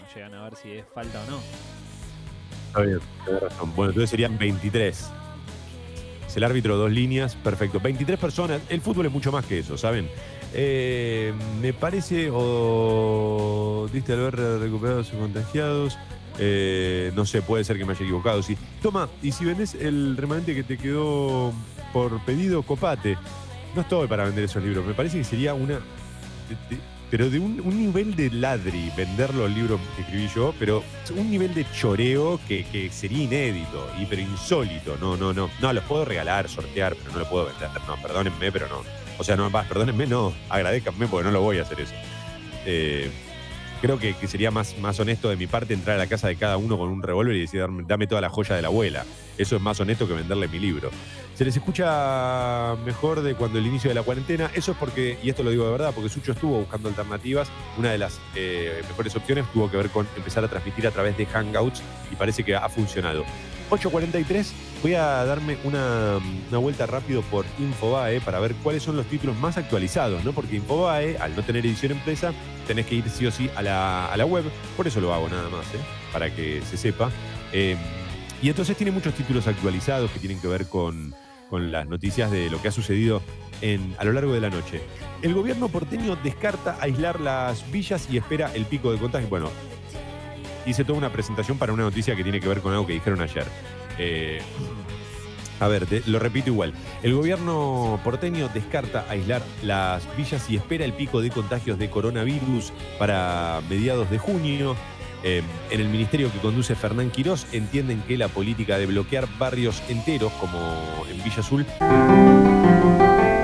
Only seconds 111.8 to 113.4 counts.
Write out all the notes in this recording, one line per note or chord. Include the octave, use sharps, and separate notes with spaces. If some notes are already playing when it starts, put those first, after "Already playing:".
Already playing: E3 G4
C3
G3
D4
B3
F3
F3
G4
A3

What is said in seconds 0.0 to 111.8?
llegan a ver si es falta o no. Está bien, tenés razón. Bueno, entonces serían 23. Es el árbitro, dos líneas, perfecto. 23 personas. El fútbol es mucho más que eso, ¿saben? Eh, me parece, o diste al ver recuperados y contagiados. Eh, no sé, puede ser que me haya equivocado. Sí. Toma, y si vendés el remanente que te quedó por pedido, copate. No estoy para vender esos libros. Me parece que sería una. pero de un, nivel de ladri, vender los libros que escribí yo, pero un nivel de choreo que, que sería inédito, y pero insólito. No, no, no. No, los puedo regalar, sortear, pero no los puedo vender. No, perdónenme, pero no. O sea, no, perdónenme, no. Agradezcanme porque no lo voy a hacer eso. Eh, creo que, sería más, más honesto de mi parte entrar a la casa de cada uno con un revólver y decir, dame, dame toda la joya de la abuela. Eso es más honesto que venderle mi libro. Se les escucha mejor de cuando el inicio de la cuarentena. Eso es porque, y esto lo digo de verdad, porque Sucho estuvo buscando alternativas. Una de las eh, mejores opciones tuvo que ver con empezar a transmitir a través de Hangouts y parece que ha funcionado. 8.43, voy a darme una, una vuelta rápido por Infobae para ver cuáles son los títulos más actualizados, ¿no? Porque Infobae, al no tener edición empresa, tenés que ir sí o sí a la, a la web. Por eso lo hago nada más, ¿eh? Para que se sepa. Eh, y entonces tiene muchos títulos actualizados que tienen que ver con, con las noticias de lo que ha sucedido en, a lo largo de la noche. El gobierno porteño descarta aislar las villas y espera el pico de contagio. Bueno, hice toda una presentación para una noticia que tiene que ver con algo que dijeron ayer. Eh, a ver, lo repito igual. El gobierno porteño descarta aislar las villas y espera el pico de contagios de coronavirus para mediados de junio. Eh, en el ministerio que conduce Fernán Quirós entienden que la política de bloquear barrios enteros, como en Villa Azul,